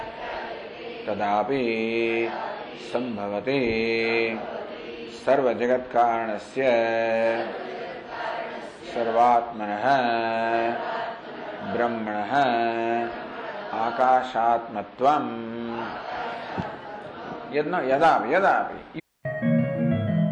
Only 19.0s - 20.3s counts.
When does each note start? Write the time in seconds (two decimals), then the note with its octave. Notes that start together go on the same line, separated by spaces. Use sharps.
19.25 C#3 D#5
19.42 E3 A#3 C#5
19.58 C#3 C#5
19.75 E3 A#3
19.91 G#2 E5
20.08 E3 G#3 D#5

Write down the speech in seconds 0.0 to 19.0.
तदापि संभवति सर्वजगत्कारणस्य सर्वात्मनः ब्रह्मणः आकाशात्मत्वम्। यद्न, यदापि यदापि